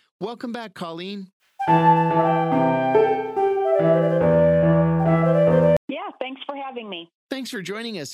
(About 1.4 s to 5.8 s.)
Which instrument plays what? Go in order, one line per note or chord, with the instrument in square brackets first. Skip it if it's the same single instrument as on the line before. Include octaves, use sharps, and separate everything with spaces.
[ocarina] G5
[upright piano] E3 [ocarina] A5
[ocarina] A5
[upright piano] E3
[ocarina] E5
G5
[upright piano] C3 [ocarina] G5
[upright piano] A4
[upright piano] G4 [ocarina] G5
[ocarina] E5
D5
[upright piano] E3 [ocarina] E5
[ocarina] C5
D5
C5
[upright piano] E2 [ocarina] D5
[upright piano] E3
[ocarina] G5
[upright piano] E3 [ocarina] E5
[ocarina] C5
D5
[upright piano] E2 [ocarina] C5
[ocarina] D5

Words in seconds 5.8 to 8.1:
Yeah, thanks for having me. Thanks for joining us.